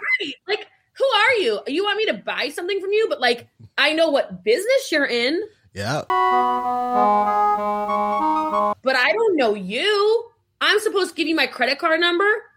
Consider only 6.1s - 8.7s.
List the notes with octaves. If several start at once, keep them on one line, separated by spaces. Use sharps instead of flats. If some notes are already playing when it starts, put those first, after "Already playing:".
Already playing: F#4 B5
B3
B3
G#3
G#4
G#3
G#3 C#6
C#6
D#4
D#6
G#3 C#6